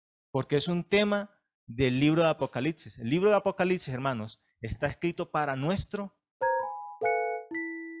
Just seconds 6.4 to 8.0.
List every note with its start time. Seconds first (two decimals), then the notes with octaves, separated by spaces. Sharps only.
6.41 B4 C5 A#5 G#6
6.59 G#5 B5
7.01 A4 B4 F5 G#5 F#6 C#7
7.51 E4 B6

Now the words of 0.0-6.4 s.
porque es un tema del libro de Apocalipsis. El libro de Apocalipsis, hermanos, está escrito para nuestro